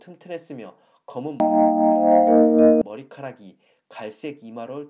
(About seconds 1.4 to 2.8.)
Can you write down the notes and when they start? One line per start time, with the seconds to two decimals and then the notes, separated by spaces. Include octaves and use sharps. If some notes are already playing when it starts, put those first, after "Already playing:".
Already playing: G3 A#3 D#4 D#5 F5 G5 A#5
1.92 D#5
1.96 C5 F5
2.11 C5 F5
2.27 A#3 D#4 A#4 D#5
2.59 A#4 D#5